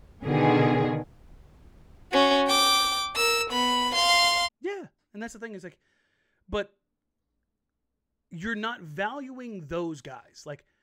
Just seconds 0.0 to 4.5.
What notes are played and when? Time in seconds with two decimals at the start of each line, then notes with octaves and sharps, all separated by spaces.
0.23 B2 D3 D#3 G#4
2.12 C#4 F#4
2.47 G5 D6
3.15 A#4 E6
3.50 B3 B5
3.94 F5 C6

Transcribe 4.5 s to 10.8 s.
Yeah, and that's the thing is like, but you're not valuing those guys. Like